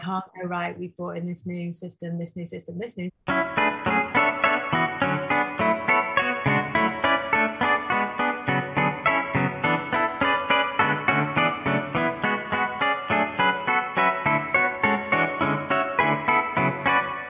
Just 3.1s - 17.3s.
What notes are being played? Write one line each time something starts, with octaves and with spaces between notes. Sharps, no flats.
F#3 C#4 E4
A3 D4 G#4 B4
F#3 A3 C#4 G#4
B3 D4 A4 C#5 E5
B3 D4 A4 C#5 E5
E3 B3 F#4
D3 F#3 C#4
B3 D4 G#4
F#3 A3 E4
B3 E4 A4 C#5
B3 F#4 C#5
C#3 G#3 D4 F#4
F#3 A3 E4
C#4 E4 B4 D5
A3 D4 A4
B3 D4 G#4 D5
G#3 B3 F#4
B3 D4 G#4
C#3 F#3 B3 F#4
D3 F#3 B3 D4 G#4
C#4 E4 A4 C#5 E5
C#3 F#3 B3
E3 B3 D4 A4
B3 E4 A4
C#4 G#4 B4 D5
C#4 G#4 B4 D5
D3 G#3 B3 F#4 A4
D3 A3 C#4 F#4
E3 B3 D4 G#4 D5
C#3 F#3 A3 D4
E3 B3 E4
G#3 B3 F#4
G#3 B3 F#4
C#4 G#4 D5
F#3 A3 D4 G#4
F#3 C#4 G#4 B4
B3 F#4 A4
F#3 C#4 F#4 B4 E5
D3 A3 E4 A4
B3 F#4 C#5
G#3 C#4 F#4 A4 C#5
E3 G#3 D4 F#4 C#5
D3 G#3 C#4 E4
C#4 F#4 C#5 E5
D3 A3 E4 G#4 B4
B3 E4 A4
C#3 F#3 B3 E4
C#4 F#4 B4 D5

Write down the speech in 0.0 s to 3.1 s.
You can't go, right, we've brought in this new system, this new system, this new